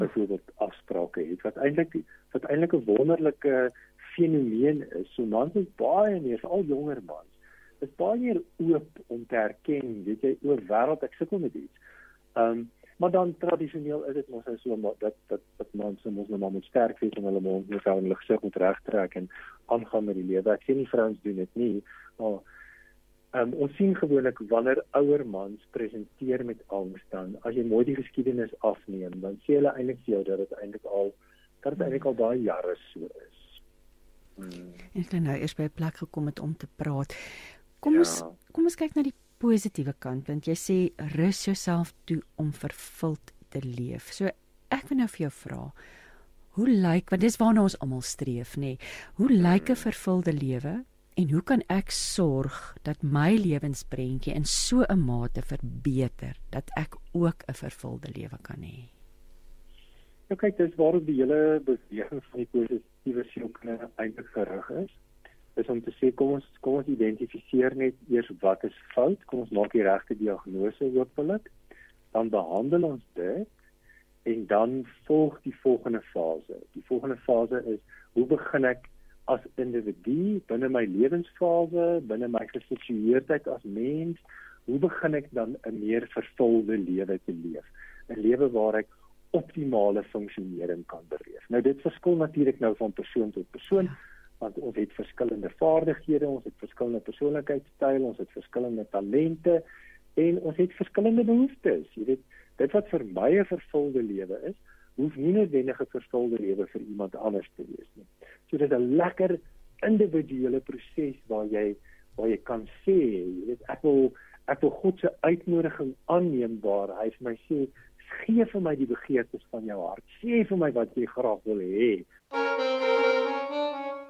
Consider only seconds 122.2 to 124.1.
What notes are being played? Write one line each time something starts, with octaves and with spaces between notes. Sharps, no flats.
C#4 A#4
C4
C4 A#4
C#4
C4
C#4
D4
C#4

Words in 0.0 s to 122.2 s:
byvoorbeeld afsprake het wat eintlik wat eintlik 'n wonderlike fenomeen is. So mans is baie meer, al jonger mans, is baie meer oop om te erken, weet jy, oor wêreld ek sukkel met iets. Ehm um, Maar dan tradisioneel is dit mos so maar dat dat dat mans mos nou maar moet sterk wees en hulle moet moet hou en hulle gesig moet regtrek en aangaan met die lewe. Ek sê nie vrouens doen dit nie, maar Um, ons sien gewoonlik wanneer ouer mans presenteer met angs dan as jy mooi die geskiedenis afneem dan sê hulle eintlik vir jou dat dit eintlik al dat dit eintlik al baie jare so is. Hmm. Ek het nou eers by 'n plek gekom het om te praat. Kom ons ja. kom ons kyk na die positiewe kant want jy sê rus jouself toe om vervuld te leef. So ek wil nou vir jou vra Hoe lyk want dis waarna ons almal streef nê? Nee. Hoe lyk 'n vervulde lewe En hoe kan ek sorg dat my lewensprentjie in so 'n mate verbeter dat ek ook 'n vervulde lewe kan hê? Nou kyk, dis waarop die hele beweging van die positiewe sielkunde eintlik gerig is. Dis om te sê kom ons kom ons identifiseer net eers wat is fout, kom ons maak die regte diagnose hopelik, dan behandel ons dit en dan volg die volgende fase. Die volgende fase is hoe begin ek as individu binne my lewensfase, binne my gesitueerdheid as mens, hoe begin ek dan 'n meer vervulde lewe te leef? 'n Lewe waar ek optimale funksionering kan beleef. Nou dit verskil natuurlik nou van persoon tot persoon want ons het verskillende vaardighede, ons het verskillende persoonlikheidstyle, ons het verskillende talente en ons het verskillende behoeftes. Jy weet, dit wat vir my 'n vervulde lewe is, hoef nie noodwendig 'n vervulde lewe vir iemand anders te wees nie. So dit is 'n lekker individuele proses waar jy waar jy kan sê, jy weet ek wil ek wil God se uitnodiging aanneem waar hy vir my sê gee vir my die begeertes van jou hart. Sê vir my wat jy graag wil hê,